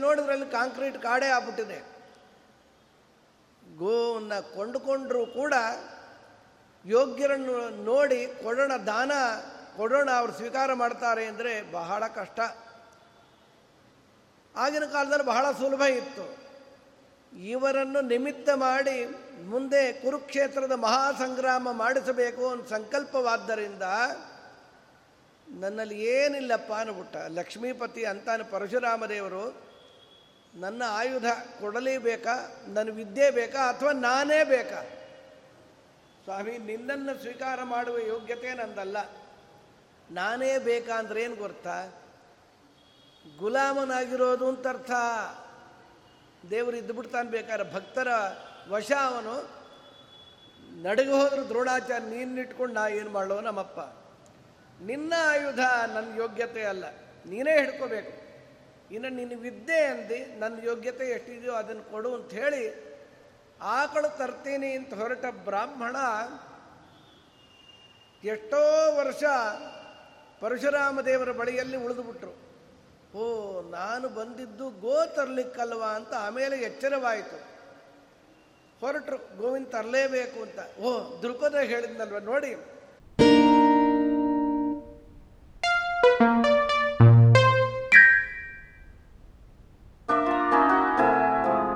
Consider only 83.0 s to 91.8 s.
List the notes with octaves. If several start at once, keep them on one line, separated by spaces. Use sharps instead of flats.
A#3 D4 D#4 A#4
F5
B4
A#3
D5
D5
A#2
C5
G6 G#6 A#6 B6 D7
A#3 D4 A#4 E5
F4 A#5
A#3 C#4 D#4 E4
F#4
C3 A3 E4 G#5
F3 G#3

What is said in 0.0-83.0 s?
ನೋಡಿದ್ರಲ್ಲಿ ಕಾಂಕ್ರೀಟ್ ಕಾಡೇ ಆಗ್ಬಿಟ್ಟಿದೆ. ಗೋವನ್ನು ಕೊಂಡುಕೊಂಡ್ರೂ ಕೂಡ ಯೋಗ್ಯರನ್ನು ನೋಡಿ ಕೊಡೋಣ ದಾನ, ಕೊಡೋಣ ಅವರು ಸ್ವೀಕಾರ ಮಾಡ್ತಾರೆ ಅಂದರೆ ಬಹಳ ಕಷ್ಟ. ಆಗಿನ ಕಾಲದಲ್ಲಿ ಬಹಳ ಸುಲಭ ಇತ್ತು. ಇವರನ್ನು ನಿಮಿತ್ತ ಮಾಡಿ ಮುಂದೆ ಕುರುಕ್ಷೇತ್ರದ ಮಹಾಸಂಗ್ರಾಮ ಮಾಡಿಸಬೇಕು ಅಂತ ಸಂಕಲ್ಪವಾದ್ದರಿಂದ ನನ್ನಲ್ಲಿ ಏನಿಲ್ಲಪ್ಪ ಅನ್ಬಿಟ್ಟ. ಲಕ್ಷ್ಮೀಪತಿ ಅಂತಾನೆ ಪರಶುರಾಮದೇವರು, ನನ್ನ ಆಯುಧ ಕೊಡಲೇಬೇಕಾ ನನ್ನ ವಿದ್ಯೆ ಬೇಕಾ? ಅಥವಾ ನಾನೇ ಬೇಕಾ? ಸ್ವಾಮಿ, ನಿನ್ನನ್ನು ಸ್ವೀಕಾರ ಮಾಡುವ ಯೋಗ್ಯತೆ ನಂದಲ್ಲ. ನಾನೇ ಬೇಕಾ ಅಂದ್ರೆ ಏನು ಗೊತ್ತಾ ಗುಲಾಮನಾಗಿರೋದು ಅಂತ ಅರ್ಥ. ದೇವರು ಇದ್ದು ಬಿಡ್ತಾನೆ ಬೇಕಾದ್ರೆ ಭಕ್ತರ ವಶ ಅವನು. ನಡುಗೆ ಹೋದ್ರೆ ದ್ರೋಣಾಚಾರ್ಯ ನೀನಿಟ್ಕೊಂಡು ನಾ ಏನು ಮಾಡೋ ನಮ್ಮಪ್ಪ. ನಿನ್ನ ಆಯುಧ ನನ್ನ ಯೋಗ್ಯತೆ ಅಲ್ಲ. ನೀನೇ ಹಿಡ್ಕೋಬೇಕು. ಇನ್ನು ನಿನ್ನ ವಿದ್ಯೆ ಅಂದು ನನ್ನ ಯೋಗ್ಯತೆ ಎಷ್ಟಿದೆಯೋ ಅದನ್ನು ಕೊಡು ಅಂತ ಹೇಳಿ ಆಕಳು ತರ್ತೀನಿ ಅಂತ ಹೊರಟ ಬ್ರಾಹ್ಮಣ ಎಷ್ಟೋ ವರ್ಷ ಪರಶುರಾಮ ದೇವರ ಬಳಿಯಲ್ಲಿ ಉಳಿದುಬಿಟ್ರು. ಓ, ನಾನು ಬಂದಿದ್ದು ಗೋ ತರಲಿಕ್ಕಲ್ವಾ ಅಂತ ಆಮೇಲೆ ಎಚ್ಚರವಾಯಿತು. ಹೊರಟರು ಗೋವಿನ ತರಲೇಬೇಕು ಅಂತ. ಓ ದೃಪದ ಹೇಳಿದ್ನಲ್ವ, ನೋಡಿ.